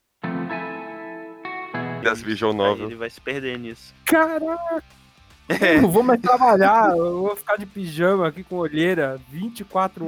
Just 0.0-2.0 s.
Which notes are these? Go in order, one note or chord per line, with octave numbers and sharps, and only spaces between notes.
D3 F3 A3 B3 C4
E4 A4 E5 G#5
F#4
B2 E3 B3 E4 G#4